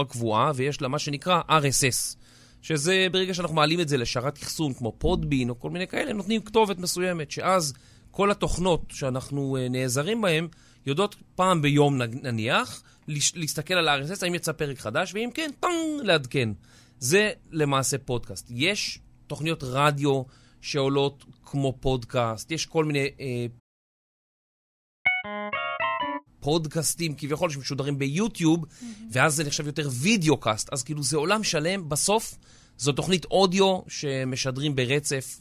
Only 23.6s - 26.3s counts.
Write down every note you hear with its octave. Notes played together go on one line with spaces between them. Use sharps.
F#5
G#3
C#5 D#5 F5
E5 A#5 C6
C#4 D4 D5 B5